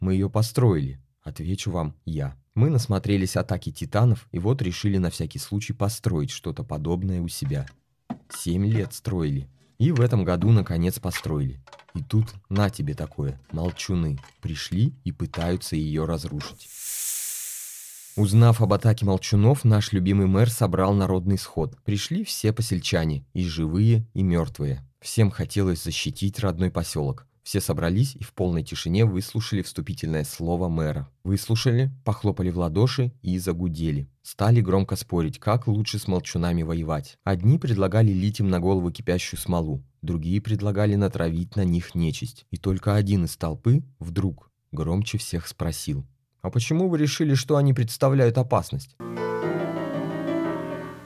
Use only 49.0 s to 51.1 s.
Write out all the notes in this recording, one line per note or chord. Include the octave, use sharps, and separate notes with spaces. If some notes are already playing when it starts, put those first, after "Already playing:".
Already playing: A#2 F3
A4 B4
A2 E3 G3 D#4 F4
D4 E4
C#4 D#4
A2 E3 G3 D4
C#4 D#4
D4 E4
E2 B2 F#3 C#4 D#4
D4